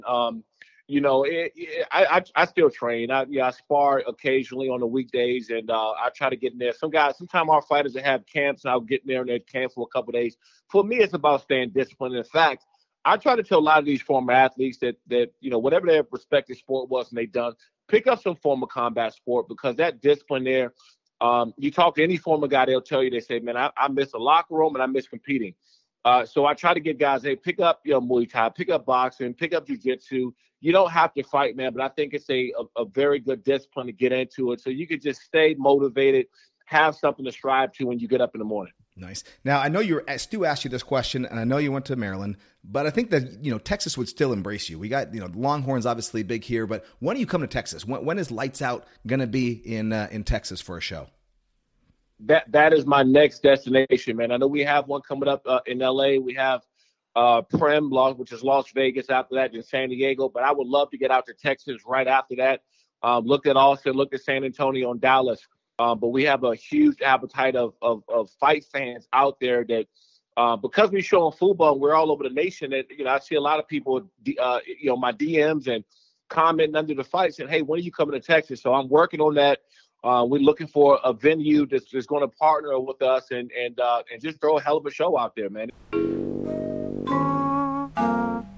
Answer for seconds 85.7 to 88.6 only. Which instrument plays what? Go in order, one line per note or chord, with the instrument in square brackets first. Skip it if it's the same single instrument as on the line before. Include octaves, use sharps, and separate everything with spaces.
[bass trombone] G1 [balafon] E4 G#4
[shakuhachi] D#5
[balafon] D#3 C6 [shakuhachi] C#4
[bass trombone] F2 [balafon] G3 G#5 D6 [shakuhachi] A#3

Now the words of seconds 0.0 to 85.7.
Um, you know, it, it, I, I, I still train. I yeah, I spar occasionally on the weekdays, and uh, I try to get in there. Some guys, sometimes our fighters that have camps, and I'll get in there and they camp for a couple days. For me, it's about staying disciplined. In fact, I try to tell a lot of these former athletes that that you know whatever their respective sport was and they done, pick up some form of combat sport because that discipline there. Um, you talk to any former guy, they'll tell you they say, "Man, I, I miss the locker room and I miss competing." Uh, so I try to get guys, hey, pick up your know, Muay Thai, pick up boxing, pick up jiu-jitsu. You don't have to fight, man, but I think it's a, a, a very good discipline to get into it. So you could just stay motivated, have something to strive to when you get up in the morning. Nice. Now I know you Stu asked you this question, and I know you went to Maryland, but I think that you know Texas would still embrace you. We got you know Longhorns obviously big here, but when do you come to Texas? When, when is Lights Out going to be in uh, in Texas for a show? That that is my next destination, man. I know we have one coming up uh, in LA. We have uh, Prem, which is Las Vegas. After that, in San Diego. But I would love to get out to Texas right after that. Um, looked at Austin, looked at San Antonio and Dallas. Um, but we have a huge appetite of, of, of fight fans out there that uh, because we show on football, we're all over the nation. That you know, I see a lot of people, uh, you know, my DMs and commenting under the fight saying, "Hey, when are you coming to Texas?" So I'm working on that. Uh, we're looking for a venue that's, that's going to partner with us and and uh, and just throw a hell of a show out there, man.